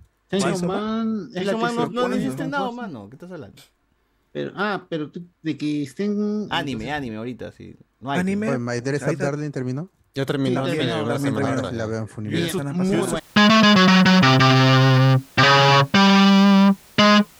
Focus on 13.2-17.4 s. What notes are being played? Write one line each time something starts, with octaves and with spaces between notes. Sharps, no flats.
G#3
A3
G#3
F#3
F#3
F#3
C3
C3
C3
C#3
G3
G#3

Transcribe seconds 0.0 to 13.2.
Chainsaw Man es la Man no, no, ¿no? estrenado, mano. ¿Qué estás hablando? Pero, ah, pero tú- de que estén. Anime, anime ahorita, sí. No hay. Anime. My Dress Up Darling terminó. Ya terminó, hace terminó, la veo en. Muy ¿Jujutsu buena.